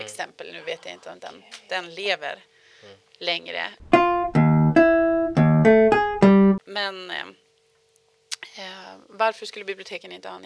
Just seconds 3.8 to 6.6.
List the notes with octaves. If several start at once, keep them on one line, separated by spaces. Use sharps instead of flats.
F4
D#2
E4
D#2
A3
G#4
G3